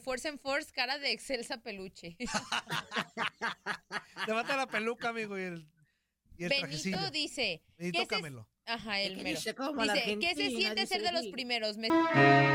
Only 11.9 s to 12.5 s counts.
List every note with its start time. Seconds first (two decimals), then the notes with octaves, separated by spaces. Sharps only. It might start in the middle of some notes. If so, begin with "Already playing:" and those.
Already playing: E4
12.14 C#3 D#4